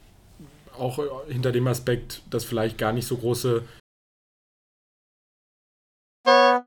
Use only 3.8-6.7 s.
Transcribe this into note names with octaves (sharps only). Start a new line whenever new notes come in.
B3 C#5